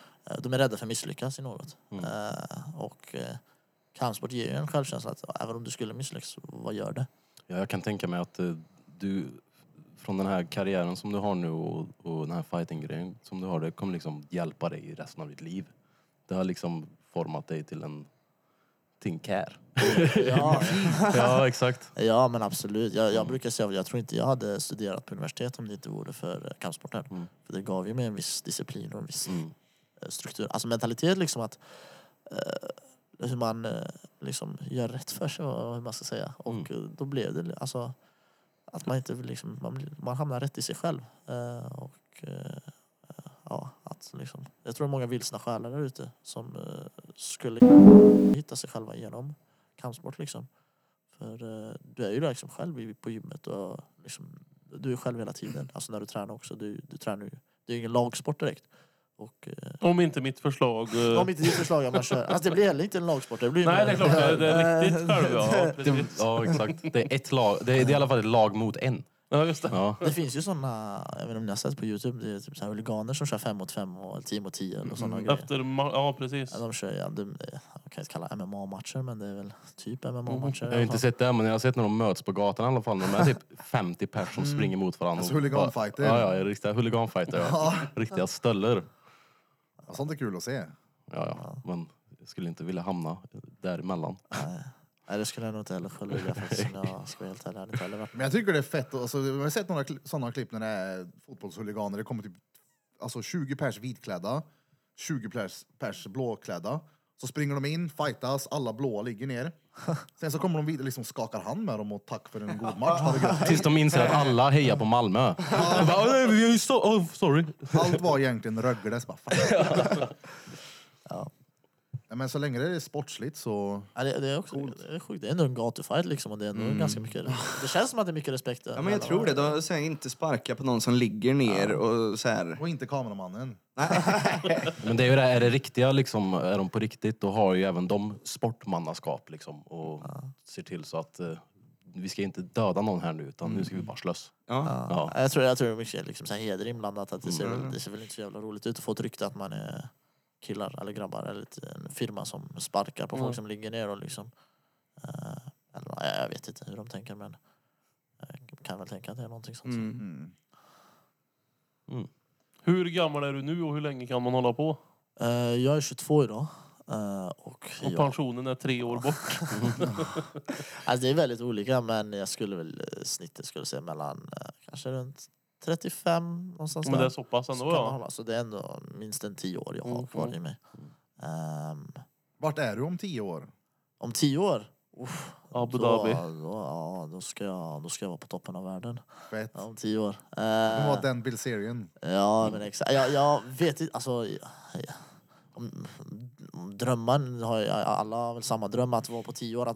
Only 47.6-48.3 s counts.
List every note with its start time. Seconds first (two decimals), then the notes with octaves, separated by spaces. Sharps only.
47.62 B3
47.70 D4
47.78 G3
47.86 G#3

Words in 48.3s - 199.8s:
hitta sig själva genom kampsport liksom. För eh, du är ju där liksom själv på gymmet och liksom, du är själv hela tiden. Alltså när du tränar också. Du, du tränar ju, det är ju ingen lagsport direkt. Och, eh, Om inte mitt förslag... eh, om inte ditt förslag att man kör. Alltså det blir heller inte en lagsport. Det blir Nej, det är klart. Det, är riktigt själv ja. Precis. ja exakt. Det är ett lag. Det är, det är i alla fall ett lag mot en. Ja, just det. Ja. Det finns ju såna, jag vet inte om ni har sett på Youtube, det är typ så här huliganer som kör fem mot fem och tio mot tio och sådana grejer. Efter... Ja, precis. Ja, de kör, ja, de, jag kan inte kalla det MMA-matcher men det är väl typ MMA-matcher. Jag har inte sett det men jag har sett när de möts på gatan i alla fall. De är typ 50 personer som springer mot varandra. Alltså huliganfighter. Ja, ja, riktiga huliganfighter. Ja. Riktiga stölder. Ja, Sånt är kul att se. Ja, ja. Men jag skulle inte vilja hamna däremellan. Nej det skulle jag nog inte heller själv vilja faktiskt jag ska helt ärlig. Inte heller varit Men jag tycker det är fett. Alltså, jag har sett några sådana klipp när det är fotbollshuliganer. Det kommer typ alltså 20 pers vitklädda, 20 pers, pers blåklädda. Så springer de in, fightas, alla blåa ligger ner. Sen så kommer de vidare, liksom skakar hand med dem och tack för en god match. Tills de inser att alla hejar på Malmö. Jag bara, "Åh, nej. Oh, sorry. Allt var egentligen Rögle. bara. Ja, Men så länge det är sportsligt så... Ja, det, det är också det är sjukt. Det är ändå en gatufight liksom och det är ändå ganska mycket. Det känns som att det är mycket respekt. Ja men jag tror det. Då säger inte sparka på någon som ligger ner och så här. Och inte kameramannen. Men det är ju det, är det riktiga liksom, är de på riktigt, då har ju även de sportmannaskap liksom. Och ser till så att eh, vi ska inte döda någon här nu, utan nu ska vi bara slåss. Ja. Ja. Ja. Jag tror, jag tror det är mycket liksom, så här heder inblandat. Att det, ser väl, det ser väl inte så jävla roligt ut att få ett rykte att man är killar eller grabbar eller en firma som sparkar på folk som ligger ner och liksom... eh, eller, jag vet inte hur de tänker men jag kan väl tänka att det är någonting sånt. Hur gammal är du nu och hur länge kan man hålla på? Eh, jag är 22 idag. eh, och Och jag, pensionen är tre år bort. alltså det är väldigt olika men jag skulle väl eh, snittet skulle säga mellan eh, kanske runt 35 någonstans Men det är där. så pass ändå kan man ja. hålla, så det är ändå minst en 10 år jag har Mm, kvar mm. i mig. Ehm, Vart är du om tio år? om 10 år? Uff, Abu då, Dhabi. Då, ja, då, ska jag, då ska jag vara på toppen av världen. Fett. Ja, om 10 år. Det Eh, var den Bilzerian. Ja men exakt. Jag, jag vet inte, alltså. ja, ja. Om, om drömmen har jag, alla har väl samma dröm att vara på tio år, att